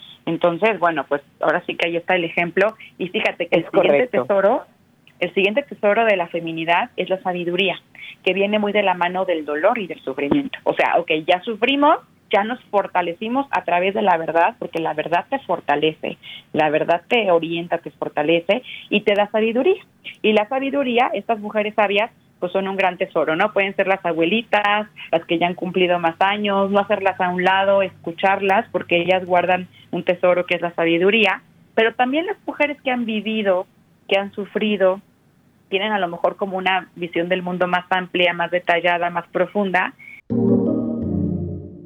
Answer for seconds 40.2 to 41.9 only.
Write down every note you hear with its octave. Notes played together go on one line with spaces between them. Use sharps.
A#2 G3 A#3 C4
B3 C#4
C#4 D#4
F#2 D3 F3 G#3